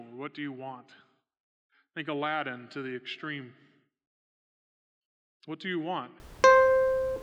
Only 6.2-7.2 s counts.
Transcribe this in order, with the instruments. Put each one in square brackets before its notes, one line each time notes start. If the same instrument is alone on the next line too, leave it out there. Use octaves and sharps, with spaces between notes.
[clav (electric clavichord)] C5